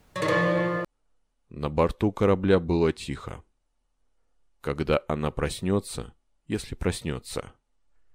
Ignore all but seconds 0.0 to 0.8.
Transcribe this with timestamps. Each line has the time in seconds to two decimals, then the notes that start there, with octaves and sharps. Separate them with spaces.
0.16 F#3
0.22 D#3
0.28 F3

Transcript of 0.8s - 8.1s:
На борту корабля было тихо. Когда она проснется, если проснется,